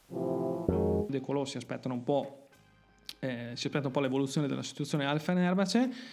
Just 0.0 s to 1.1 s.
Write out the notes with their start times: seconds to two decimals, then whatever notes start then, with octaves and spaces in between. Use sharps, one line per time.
0.12 A2 C3 E3 F3
0.68 F2 D#3 G#3 F#4 A#4 C#5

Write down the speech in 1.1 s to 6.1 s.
De Colò si aspettano un po' eh, si aspetta un po' l'evoluzione della situazione al Fenerbahce.